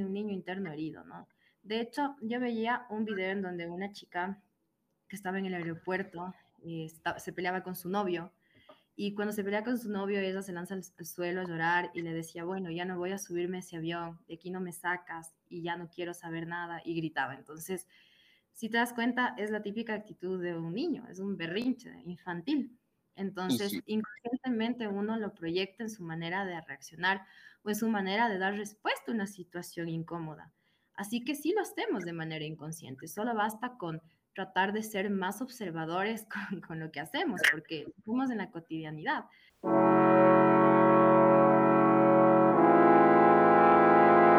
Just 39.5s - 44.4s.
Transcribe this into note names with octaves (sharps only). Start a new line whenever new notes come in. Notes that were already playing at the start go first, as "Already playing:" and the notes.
C#3 F#3 A3 C#4 E4
A2 E3 G#3 C4 F4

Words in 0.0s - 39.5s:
un niño interno herido, ¿no? De hecho, yo veía un video en donde una chica que estaba en el aeropuerto y eh, se peleaba con su novio y cuando se pelea con su novio, ella se lanza al, suelo a llorar y le decía, bueno, ya no voy a subirme a ese avión, de aquí no me sacas y ya no quiero saber nada, y gritaba. Entonces, si te das cuenta, es la típica actitud de un niño, es un berrinche infantil. Entonces, inconscientemente uno lo proyecta en su manera de reaccionar o en su manera de dar respuesta a una situación incómoda. Así que sí lo hacemos de manera inconsciente, solo basta con tratar de ser más observadores con, lo que hacemos, porque fuimos en la cotidianidad,